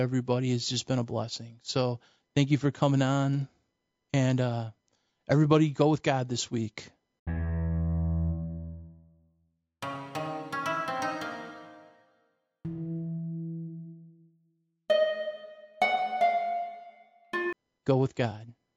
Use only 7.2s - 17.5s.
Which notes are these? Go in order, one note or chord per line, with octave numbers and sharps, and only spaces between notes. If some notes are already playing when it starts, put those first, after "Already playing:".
E2
C#3
D#3
C#4
E4
C4
D#4
A#3
E3
D#5
F#5
F5
F4